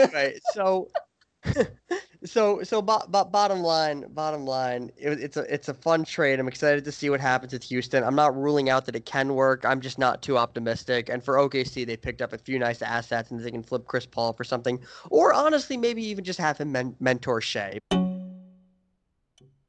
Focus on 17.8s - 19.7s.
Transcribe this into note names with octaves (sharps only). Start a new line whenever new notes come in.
F#3 C#4